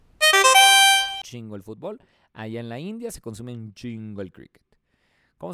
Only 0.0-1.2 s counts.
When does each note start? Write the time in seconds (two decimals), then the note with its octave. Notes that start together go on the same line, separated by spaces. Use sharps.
0.22 D#5
0.33 G4
0.44 C5
0.55 G5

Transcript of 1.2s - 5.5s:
chingo el fútbol, allá en la India se consume un chingo el cricket. ¿Cómo